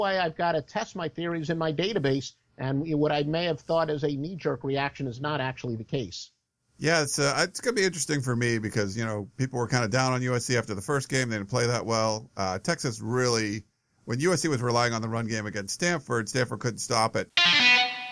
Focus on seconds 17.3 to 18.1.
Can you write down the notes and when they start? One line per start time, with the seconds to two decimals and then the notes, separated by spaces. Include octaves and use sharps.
17.38 F4
17.45 F3
17.53 D4
17.60 B3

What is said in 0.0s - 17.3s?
why I've got to test my theories in my database. And what I may have thought as a knee jerk reaction is not actually the case. Yeah, it's uh, it's gonna be interesting for me because you know people were kind of down on USC after the first game; they didn't play that well. Uh, Texas really, when USC was relying on the run game against Stanford, Stanford couldn't stop it.